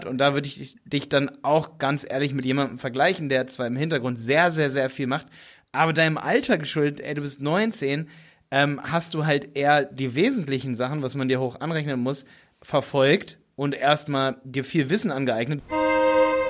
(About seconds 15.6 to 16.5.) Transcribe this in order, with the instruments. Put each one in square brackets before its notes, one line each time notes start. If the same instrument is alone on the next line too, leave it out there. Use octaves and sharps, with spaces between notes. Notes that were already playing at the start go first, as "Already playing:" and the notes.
[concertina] D#4 [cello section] C5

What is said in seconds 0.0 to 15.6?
Und da würde ich dich- dich dann auch ganz ehrlich mit jemandem vergleichen, der zwar im Hintergrund sehr, sehr, sehr viel macht, aber deinem Alter geschuldet, ey, du bist 19, ähm, hast du halt eher die wesentlichen Sachen, was man dir hoch anrechnen muss, verfolgt und erstmal dir viel Wissen angeeignet.